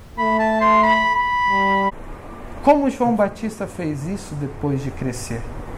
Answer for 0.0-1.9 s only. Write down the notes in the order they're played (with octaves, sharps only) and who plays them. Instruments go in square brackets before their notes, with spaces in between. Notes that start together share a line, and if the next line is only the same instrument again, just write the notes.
[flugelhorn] A3 [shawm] B5
[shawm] A5
C6
B5
B5
[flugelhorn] G3